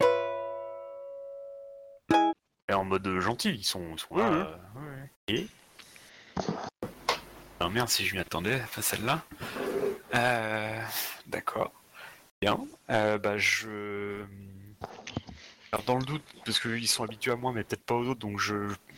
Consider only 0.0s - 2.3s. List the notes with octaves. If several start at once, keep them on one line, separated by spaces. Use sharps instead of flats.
F4 B4 C#5 E5
G#3 E4 G#5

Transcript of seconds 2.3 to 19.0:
Et en mode gentil, ils sont, ils sont Oui, là. oui. euh. Et Non merde, si je m'y attendais, pas celle-là. Euh, D'accord. Bien. Euh, bah je. Alors, dans le doute, parce qu'ils sont habitués à moi, mais peut-être pas aux autres, donc je,